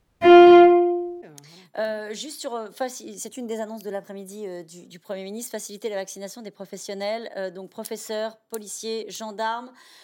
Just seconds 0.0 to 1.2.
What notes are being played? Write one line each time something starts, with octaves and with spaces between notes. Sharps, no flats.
F4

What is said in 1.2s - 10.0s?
Euh, euh, juste sur, euh, c'est une des annonces de l'après-midi du, Premier ministre, faciliter la vaccination des professionnels, donc professeurs, policiers, gendarmes.